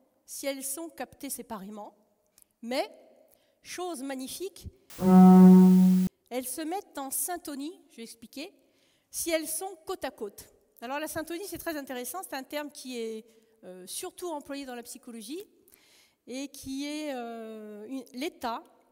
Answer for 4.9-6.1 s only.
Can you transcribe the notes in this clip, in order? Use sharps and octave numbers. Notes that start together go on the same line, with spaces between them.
F#3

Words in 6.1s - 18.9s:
elles se mettent en syntonie, je vais expliquer, si elles sont côte à côte. Alors la syntonie, c'est très intéressant, c'est un terme qui est euh, surtout employé dans la psychologie et qui est euh, l'état